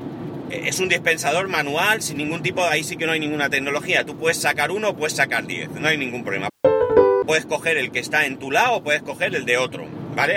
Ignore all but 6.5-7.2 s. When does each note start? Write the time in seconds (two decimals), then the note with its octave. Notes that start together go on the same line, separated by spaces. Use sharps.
6.64 A4 C5
6.81 B4
6.90 A4
6.97 G4 B4